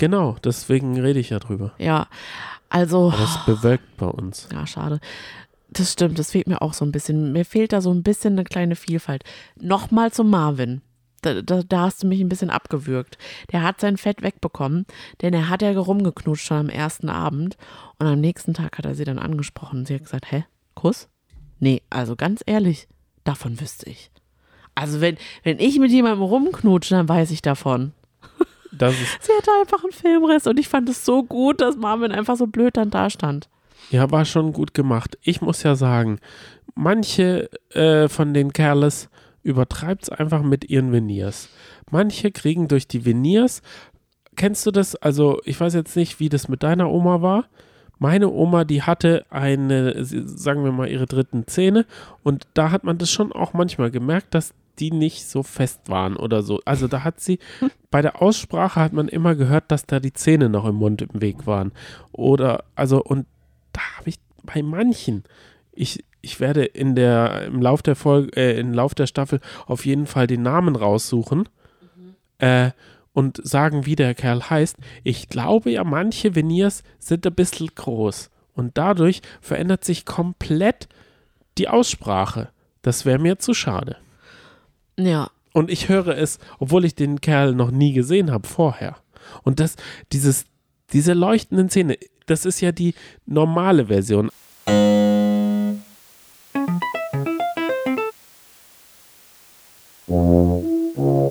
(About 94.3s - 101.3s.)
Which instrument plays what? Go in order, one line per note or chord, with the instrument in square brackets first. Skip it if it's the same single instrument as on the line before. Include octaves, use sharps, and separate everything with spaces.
[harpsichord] G#2
[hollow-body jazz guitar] C#4
F3
B5
E5
C#3
E4
F5
E4
C5
C4
A4
[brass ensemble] F2
E4
C#2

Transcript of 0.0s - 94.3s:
Genau, deswegen rede ich ja drüber. Ja, also, Aber es bewölkt bei uns. ja, schade. Das stimmt, das fehlt mir auch so ein bisschen. Mir fehlt da so ein bisschen eine kleine Vielfalt. Nochmal zu Marvin. Da, da, da hast du mich ein bisschen abgewürgt. Der hat sein Fett wegbekommen, denn er hat ja rumgeknutscht schon am ersten Abend und am nächsten Tag hat er sie dann angesprochen. Sie hat gesagt, hä, Kuss? Nee, also ganz ehrlich, davon wüsste ich. Also wenn, wenn ich mit jemandem rumknutsche, dann weiß ich davon. Sie hatte einfach einen Filmriss und ich fand es so gut, dass Marvin einfach so blöd dann da stand. Ja, war schon gut gemacht. Ich muss ja sagen, manche äh, von den Kerles übertreibt es einfach mit ihren Veneers. Manche kriegen durch die Veneers, kennst du das? Also, ich weiß jetzt nicht, wie das mit deiner Oma war. Meine Oma, die hatte eine, sagen wir mal, ihre dritten Zähne und da hat man das schon auch manchmal gemerkt, dass die nicht so fest waren oder so. Also da hat sie, bei der Aussprache hat man immer gehört, dass da die Zähne noch im Mund im Weg waren. Oder, also, und da habe ich bei manchen, ich, ich werde in der, im Lauf der Folge, äh, im Lauf der Staffel auf jeden Fall den Namen raussuchen äh, und sagen, wie der Kerl heißt. Ich glaube ja, manche Veneers sind ein bisschen groß und dadurch verändert sich komplett die Aussprache. Das wäre mir zu schade. Ja, Und ich höre es, obwohl ich den Kerl noch nie gesehen habe vorher. Und das, dieses, diese leuchtenden Zähne, das ist ja die normale Version.